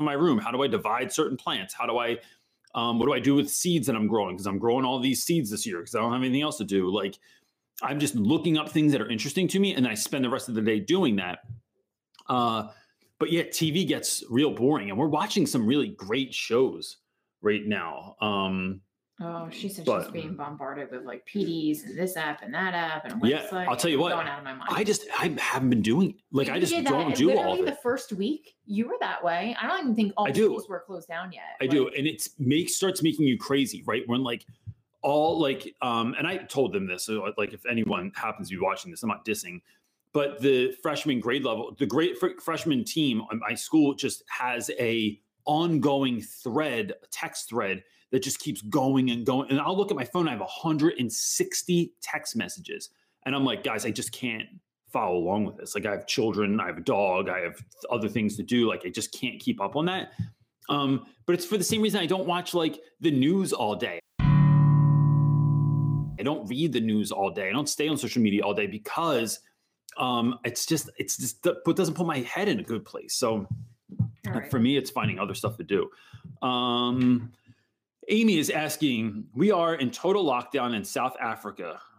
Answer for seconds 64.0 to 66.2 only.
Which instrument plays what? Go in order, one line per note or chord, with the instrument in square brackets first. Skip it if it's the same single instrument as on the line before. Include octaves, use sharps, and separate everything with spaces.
[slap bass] A1 D3 F#3